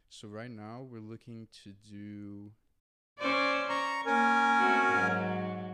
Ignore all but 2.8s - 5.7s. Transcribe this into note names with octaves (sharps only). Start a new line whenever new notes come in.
C#4 C5 D5
A#5 C#6
A#3 C#4 A#4 G#5
A3 C4 F#4
G#2 F#3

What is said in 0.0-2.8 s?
So right now we're looking to do